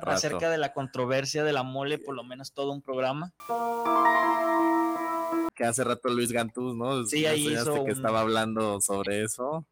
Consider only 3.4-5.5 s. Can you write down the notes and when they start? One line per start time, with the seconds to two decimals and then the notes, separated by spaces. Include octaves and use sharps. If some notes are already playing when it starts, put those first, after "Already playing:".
Already playing: D6
3.49 A#3
3.85 E4 D6
3.95 C6
4.05 A#5
4.15 C6
4.23 E4
4.59 E4
4.95 E4
5.32 E4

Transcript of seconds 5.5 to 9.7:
Que hace rato Luis Gantús, ¿no? Sí, ahí hizo que estaba hablando sobre eso.